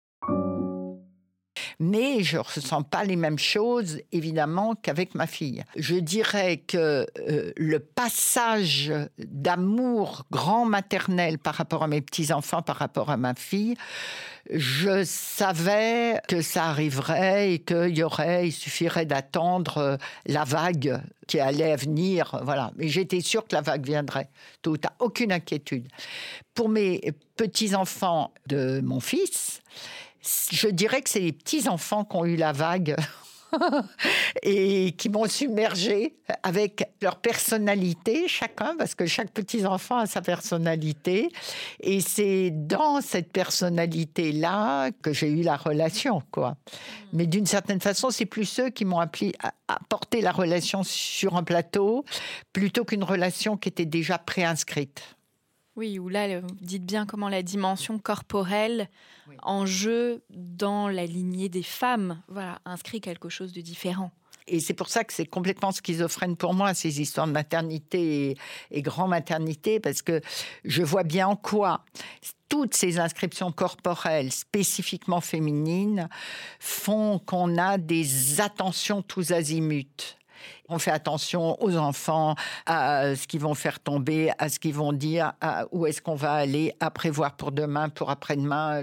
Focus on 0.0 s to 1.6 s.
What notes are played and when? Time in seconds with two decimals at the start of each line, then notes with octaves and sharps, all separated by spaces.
0.22 C#6
0.28 G2 F#3 C#4 D5 D6
0.58 F#3 C#4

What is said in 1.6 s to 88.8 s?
Mais je ne ressens pas les mêmes choses, évidemment, qu'avec ma fille. Je dirais que euh, le passage d'amour grand maternel par rapport à mes petits-enfants, par rapport à ma fille, je savais que ça arriverait et qu'il y aurait, il suffirait d'attendre euh, la vague qui allait venir, voilà. Mais j'étais sûre que la vague viendrait. Tout, aucune inquiétude. Pour mes petits-enfants de mon fils, je dirais que c'est les petits-enfants qui ont eu la vague et qui m'ont submergé avec leur personnalité, chacun, parce que chaque petit enfant a sa personnalité. Et c'est dans cette personnalité-là que j'ai eu la relation, quoi. Mais d'une certaine façon, c'est plus ceux qui m'ont apporté la relation sur un plateau plutôt qu'une relation qui était déjà préinscrite. Oui, ou là, vous dites bien comment la dimension corporelle en jeu dans la lignée des femmes, voilà, inscrit quelque chose de différent. Et c'est pour ça que c'est complètement schizophrène pour moi, ces histoires de maternité et, grand-maternité, parce que je vois bien en quoi toutes ces inscriptions corporelles spécifiquement féminines font qu'on a des attentions tous azimuts. On fait attention aux enfants, à ce qu'ils vont faire tomber, à ce qu'ils vont dire, où est-ce qu'on va aller, à prévoir pour demain, pour après-demain,